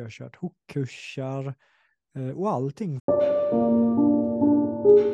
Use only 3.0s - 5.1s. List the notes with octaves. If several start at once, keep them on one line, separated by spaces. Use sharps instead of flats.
D5
A#3
D4
D4
G#4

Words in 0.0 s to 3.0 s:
har kört hookkurser eh, och allting